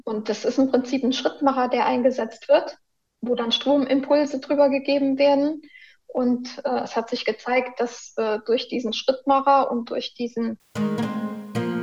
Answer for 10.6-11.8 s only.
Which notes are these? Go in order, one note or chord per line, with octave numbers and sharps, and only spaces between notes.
D#3 G#3
A#3
G#3 C4
F3 A#3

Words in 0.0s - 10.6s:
Und das ist im Prinzip ein Schrittmacher, der eingesetzt wird wo dann Stromimpulse drüber gegeben werden. Und äh, es hat sich gezeigt, dass äh, durch diesen Schrittmacher und durch diesen,